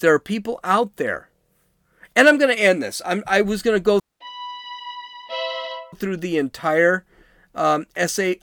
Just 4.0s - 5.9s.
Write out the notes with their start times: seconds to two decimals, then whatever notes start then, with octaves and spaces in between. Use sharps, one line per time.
4.22 B5
5.30 C5 E5 B5